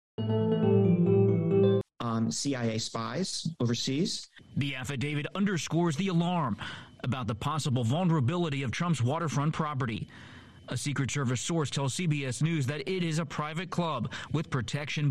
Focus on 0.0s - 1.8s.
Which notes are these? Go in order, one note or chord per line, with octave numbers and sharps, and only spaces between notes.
A2 A3 A4
A3 A4
E3
A3 A4
A2 G3 G4
E3 F3 F4
A2 G3 G4
E3 E4
A2 G3 G4
C5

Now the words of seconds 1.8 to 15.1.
um, CIA spies overseas. The affidavit underscores the alarm about the possible vulnerability of Trump's waterfront property. A Secret Service source tells CBS News that it is a private club with protection